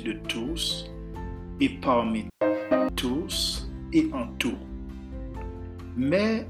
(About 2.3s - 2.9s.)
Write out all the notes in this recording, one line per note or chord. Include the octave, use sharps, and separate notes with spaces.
D#4 C5
C4 D#5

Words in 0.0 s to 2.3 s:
de tous, et parmi